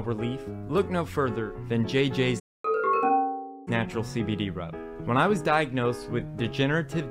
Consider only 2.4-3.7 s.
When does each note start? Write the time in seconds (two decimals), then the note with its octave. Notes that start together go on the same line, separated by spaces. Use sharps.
2.64 A4
2.74 B4
2.84 G4
2.93 A#4
3.03 C#4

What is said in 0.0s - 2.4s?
relief? Look no further than JJ's